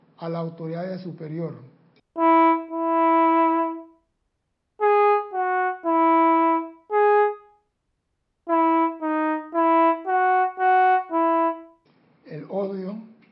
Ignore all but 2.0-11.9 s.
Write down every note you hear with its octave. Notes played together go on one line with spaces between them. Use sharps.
E4
E4
G#4
F#4
E4
G#4
E4
D#4
E4
F#4
F#4
E4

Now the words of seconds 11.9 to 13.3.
El odio,